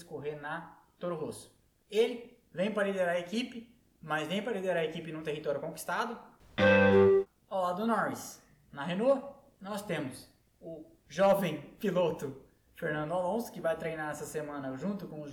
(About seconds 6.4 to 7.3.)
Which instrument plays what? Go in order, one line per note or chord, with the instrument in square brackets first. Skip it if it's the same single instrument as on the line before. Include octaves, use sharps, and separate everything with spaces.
[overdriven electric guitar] G2 [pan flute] C5
[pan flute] G4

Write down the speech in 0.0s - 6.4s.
correr na Toro Rosso. Ele vem para liderar a equipe, mas vem para liderar a equipe num território conquistado,